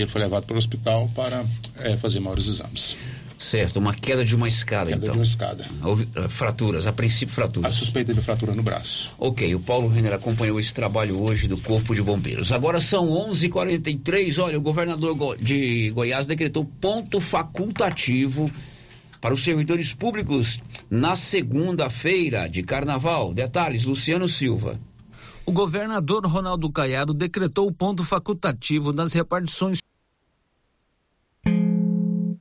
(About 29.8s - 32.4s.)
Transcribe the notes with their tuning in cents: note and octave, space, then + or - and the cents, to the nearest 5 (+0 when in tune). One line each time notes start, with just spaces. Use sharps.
F3 +0 G#3 +15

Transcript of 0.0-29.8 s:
ele foi levado para o hospital para eh, fazer maiores exames. Certo, uma queda de uma escada, Queda então. de uma escada. Houve uh, fraturas, a princípio fraturas. A suspeita de fratura no braço. Ok, o Paulo Renner acompanhou esse trabalho hoje do Corpo de Bombeiros. Agora são 11:43. Olha, o governador Go- de Goiás decretou ponto facultativo para os servidores públicos na segunda-feira de carnaval. Detalhes, Luciano Silva. O governador Ronaldo Caiado decretou o ponto facultativo das repartições